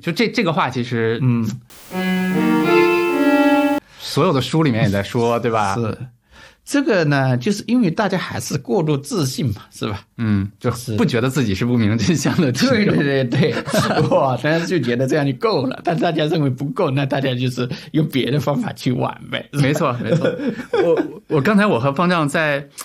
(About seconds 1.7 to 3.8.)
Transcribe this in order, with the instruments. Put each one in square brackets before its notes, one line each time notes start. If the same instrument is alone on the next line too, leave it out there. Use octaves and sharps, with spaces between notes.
[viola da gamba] F#3
D#3 A#3
F4 A4
C#4 D4